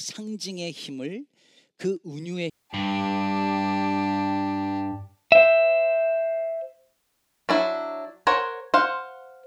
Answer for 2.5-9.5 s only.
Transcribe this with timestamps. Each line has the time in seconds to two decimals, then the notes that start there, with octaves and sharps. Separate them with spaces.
2.74 G2 D4 G4
5.32 C5 E5
7.49 F#3 D4 E4
8.27 A#4 C5 C#5 F#5
8.74 C5 F5 F#5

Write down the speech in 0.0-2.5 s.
상징의 힘을 그 은유의